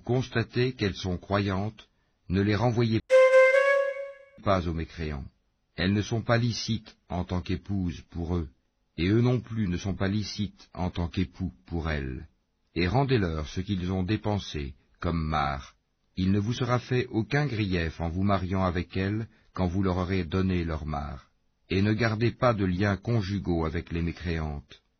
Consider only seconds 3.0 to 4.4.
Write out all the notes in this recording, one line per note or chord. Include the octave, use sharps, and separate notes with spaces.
C5
C5
C#5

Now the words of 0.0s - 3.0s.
constatez qu'elles sont croyantes, ne les renvoyez